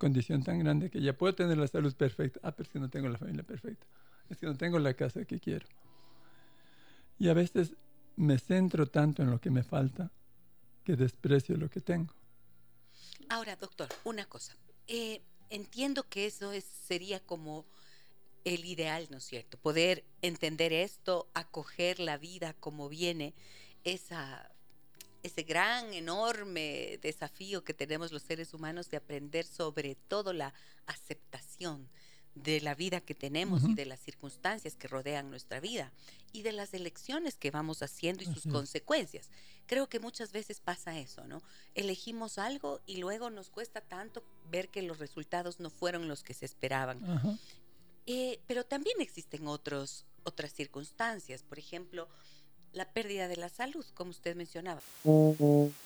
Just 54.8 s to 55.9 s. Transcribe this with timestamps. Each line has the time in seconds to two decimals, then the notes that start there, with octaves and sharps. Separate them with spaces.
55.06 D#3
55.40 D3